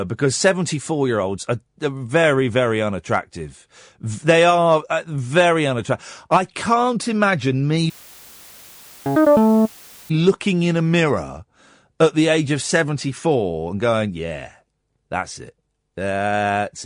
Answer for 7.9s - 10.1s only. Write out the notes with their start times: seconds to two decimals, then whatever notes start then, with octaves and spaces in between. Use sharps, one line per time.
9.06 C#3
9.16 D#4
9.26 D4
9.37 A3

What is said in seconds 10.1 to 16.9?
looking in a mirror at the age of 74 and going, yeah, that's it. That's